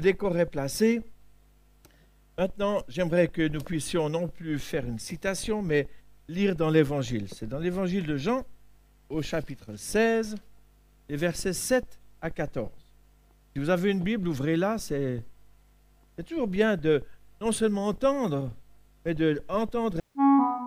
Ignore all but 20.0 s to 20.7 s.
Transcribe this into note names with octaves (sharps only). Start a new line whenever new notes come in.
C#4
B3